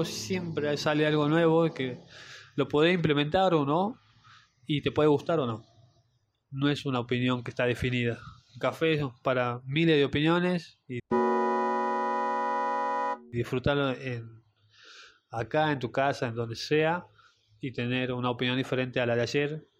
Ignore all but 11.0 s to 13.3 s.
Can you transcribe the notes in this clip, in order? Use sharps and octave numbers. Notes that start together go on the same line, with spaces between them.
A#3 C#4 F#4 B4 D#5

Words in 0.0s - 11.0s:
siempre sale algo nuevo que lo podés implementar o no, y te puede gustar o no. No es una opinión que está definida. El café es para miles de opiniones y